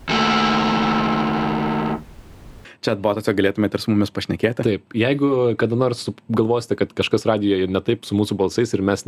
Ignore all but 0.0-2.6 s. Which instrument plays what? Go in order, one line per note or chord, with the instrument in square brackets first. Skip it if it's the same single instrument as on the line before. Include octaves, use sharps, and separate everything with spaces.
[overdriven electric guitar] D#2 A3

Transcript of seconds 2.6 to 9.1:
chatbotą, galėtumėte ir su mumis pašnekėti. Taip, jeigu kada nors galvosite, kad kažkas radijoje ne taip su mūsų balsais ir mes